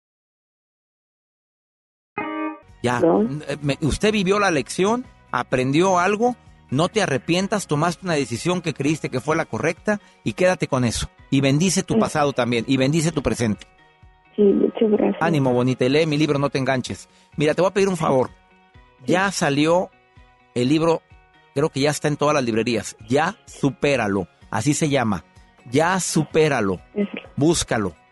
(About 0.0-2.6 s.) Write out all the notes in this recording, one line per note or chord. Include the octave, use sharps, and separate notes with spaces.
D#4 G#4 D5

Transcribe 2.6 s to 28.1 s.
Ya. Eh, usted vivió la lección, aprendió algo, no te arrepientas, tomaste una decisión que creíste que fue la correcta y quédate con eso. Y bendice tu pasado también y bendice tu presente. Sí, muchas gracias. Ánimo, bonita, y lee mi libro, no te enganches. Mira, te voy a pedir un favor. Ya salió el libro, creo que ya está en todas las librerías. Ya supéralo. Así se llama. Ya supéralo. Búscalo.